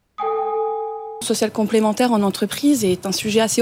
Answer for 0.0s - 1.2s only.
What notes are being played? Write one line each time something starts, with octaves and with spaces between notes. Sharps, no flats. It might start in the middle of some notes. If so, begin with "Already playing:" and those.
A4 G5 G#5 D#6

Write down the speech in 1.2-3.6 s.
sociale complémentaire en entreprise est un sujet assez